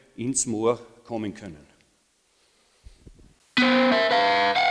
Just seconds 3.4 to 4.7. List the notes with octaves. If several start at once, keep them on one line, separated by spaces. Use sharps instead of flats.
B3 C5
A#4 E5
B4 F5
F5 F#5